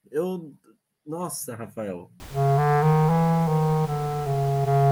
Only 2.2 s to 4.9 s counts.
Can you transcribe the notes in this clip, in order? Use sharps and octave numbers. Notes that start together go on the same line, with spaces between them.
C#3
D3
D#3
E3
D#3
D3
C#3
C#3